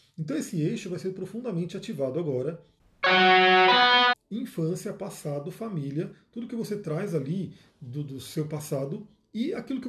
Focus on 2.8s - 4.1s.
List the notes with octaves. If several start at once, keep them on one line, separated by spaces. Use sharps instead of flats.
F#4 C#5
B4 F#5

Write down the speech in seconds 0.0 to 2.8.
Então esse eixo vai ser profundamente ativado agora.